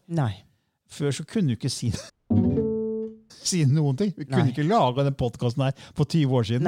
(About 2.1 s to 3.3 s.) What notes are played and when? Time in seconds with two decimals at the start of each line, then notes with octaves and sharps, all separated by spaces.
2.30 G#2
2.37 F#3
2.43 E2
2.50 C#3
2.56 A3